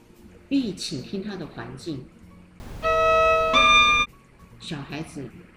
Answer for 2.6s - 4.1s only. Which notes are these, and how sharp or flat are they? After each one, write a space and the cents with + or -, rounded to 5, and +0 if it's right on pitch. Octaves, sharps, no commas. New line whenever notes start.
A#4 +0 E5 -35
C#5 +0 D6 +35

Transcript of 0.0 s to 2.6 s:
愿意倾听他的环境，